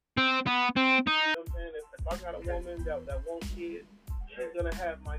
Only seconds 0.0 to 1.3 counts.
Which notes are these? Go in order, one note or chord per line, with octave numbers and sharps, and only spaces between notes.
C4
B3
C4
D#4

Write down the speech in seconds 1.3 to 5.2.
know what I'm saying? If, if I got a woman that that wants kids, she's gonna have my